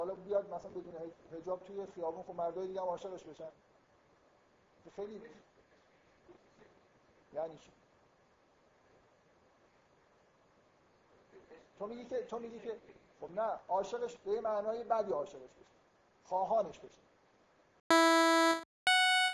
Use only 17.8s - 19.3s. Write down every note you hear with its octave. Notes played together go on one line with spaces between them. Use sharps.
E4
F#5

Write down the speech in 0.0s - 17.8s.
حالا بیاد مثلا بدون حجاب توی خیابون خب مردای دیگه هم عاشقش بشن. خیلی یعنی چی؟ تو میگی که تو میگی که خب نه عاشقش به معنای بدی عاشقش بشه. خواهانش بشه.